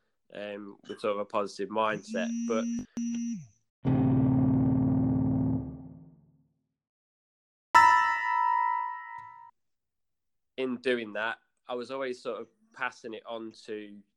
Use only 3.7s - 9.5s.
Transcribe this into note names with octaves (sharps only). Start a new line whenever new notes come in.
A1 D2 C3
A#5 B5 E6 A6